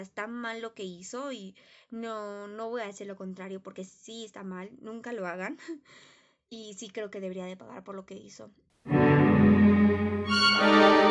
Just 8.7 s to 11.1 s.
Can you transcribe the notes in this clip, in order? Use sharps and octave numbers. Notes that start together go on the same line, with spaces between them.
F#2 B2 D3
G#3
C#6 F6 F#6
G#3 D#4 G4 A4 D5